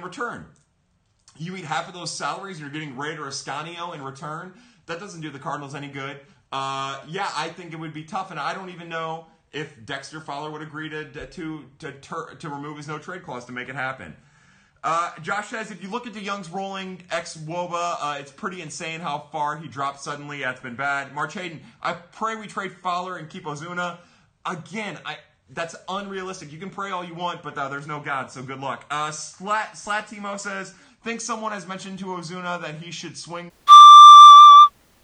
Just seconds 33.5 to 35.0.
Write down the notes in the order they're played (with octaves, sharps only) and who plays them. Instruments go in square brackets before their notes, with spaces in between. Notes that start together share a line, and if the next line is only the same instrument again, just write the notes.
[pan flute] D6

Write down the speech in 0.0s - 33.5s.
return? You eat half of those salaries and you're getting Raider Ascanio in return. That doesn't do the Cardinals any good. Uh, yeah, I think it would be tough, and I don't even know if Dexter Fowler would agree to to to, to, to remove his no trade clause to make it happen. Uh, Josh says, if you look at the Young's rolling xwOBA, uh, it's pretty insane how far he dropped suddenly. It's been bad. March Hayden, I pray we trade Fowler and keep Ozuna. Again, I that's unrealistic. You can pray all you want, but uh, there's no God, so good luck. Uh, Slat, Slat Timo says, think someone has mentioned to Ozuna that he should swing